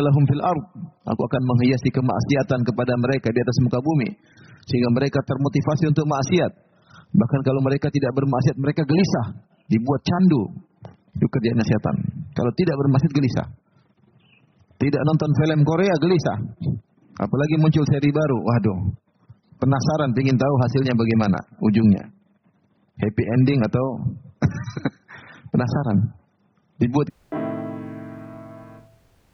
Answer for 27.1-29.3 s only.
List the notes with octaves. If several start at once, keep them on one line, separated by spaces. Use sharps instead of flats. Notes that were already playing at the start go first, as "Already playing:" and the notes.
A2 C3 D#3 E4